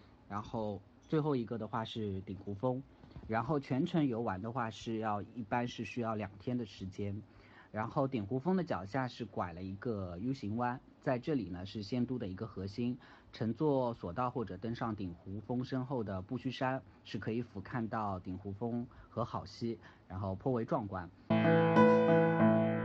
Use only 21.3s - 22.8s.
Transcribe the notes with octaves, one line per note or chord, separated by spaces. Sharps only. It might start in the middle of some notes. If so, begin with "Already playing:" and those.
Already playing: A2 E3
E3
A2 B4
E3
A2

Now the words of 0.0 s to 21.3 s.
然后最后一个的话是鼎湖峰。然后全程游玩的话是要一般是需要两天的时间。然后鼎湖峰的脚下是拐了一个 U 型弯，在这里呢是仙都的一个核心。乘坐索道或者登上鼎湖峰身后的不须山，是可以俯瞰到鼎湖峰和好溪，然后颇为壮观。